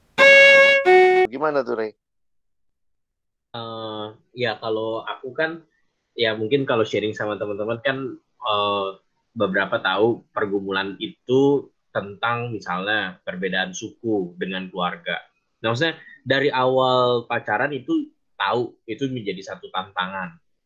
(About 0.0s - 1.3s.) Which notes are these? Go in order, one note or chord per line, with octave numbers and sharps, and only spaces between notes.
C#5
F#4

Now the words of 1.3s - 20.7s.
Gimana tuh, Ray? Uh, ya kalau aku kan, ya mungkin kalau sharing sama teman-teman kan uh, beberapa tahu pergumulan itu tentang misalnya perbedaan suku dengan keluarga. Nah, maksudnya dari awal pacaran itu tahu itu menjadi satu tantangan.